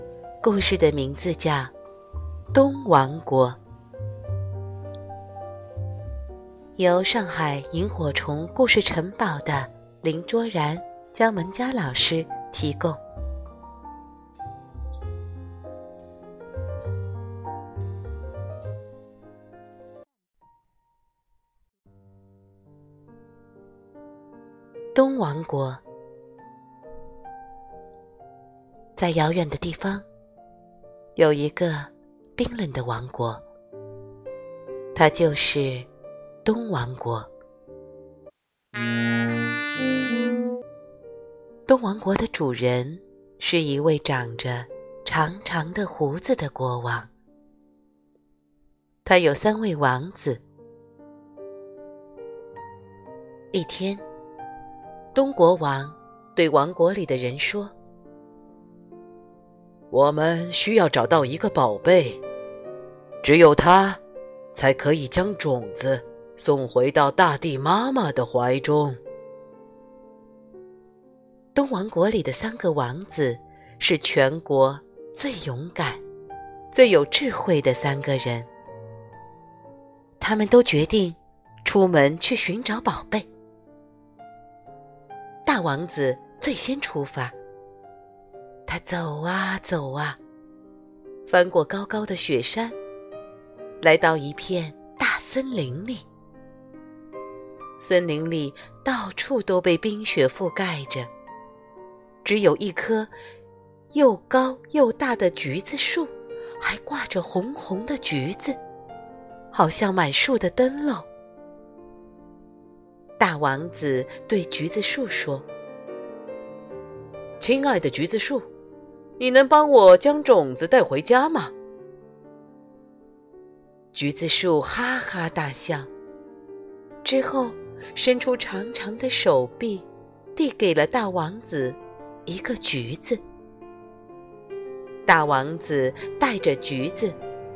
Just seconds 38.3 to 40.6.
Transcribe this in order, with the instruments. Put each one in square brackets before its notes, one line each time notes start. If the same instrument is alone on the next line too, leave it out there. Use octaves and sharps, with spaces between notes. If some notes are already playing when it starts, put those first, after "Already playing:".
[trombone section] A#2 [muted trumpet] G#3
[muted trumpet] D4
[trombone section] G#2 D#3 C4
A#3 B3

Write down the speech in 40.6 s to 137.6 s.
东王国的主人是一位长着长长的胡子的国王，他有三位王子。一天，东国王。对王国里的人说：“我们需要找到一个宝贝，只有它，才可以将种子送回到大地妈妈的怀中。”东王国里的三个王子是全国最勇敢、最有智慧的三个人，他们都决定出门去寻找宝贝。大王子。最先出发，他走啊走啊，翻过高高的雪山，来到一片大森林里。森林里到处都被冰雪覆盖着，只有一棵又高又大的橘子树，还挂着红红的橘子，好像满树的灯笼。大王子对橘子树说。亲爱的橘子树，你能帮我将种子带回家吗？橘子树哈哈大笑，之后伸出长长的手臂，递给了大王子一个橘子。大王子带着橘子